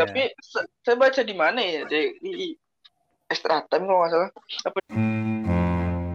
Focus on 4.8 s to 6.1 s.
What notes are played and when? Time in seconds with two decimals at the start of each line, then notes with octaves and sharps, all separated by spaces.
4.91 A2
5.46 F2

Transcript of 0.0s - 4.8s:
Tapi se- saya baca di mana ya? Di, di extra time kalau nggak salah. Apa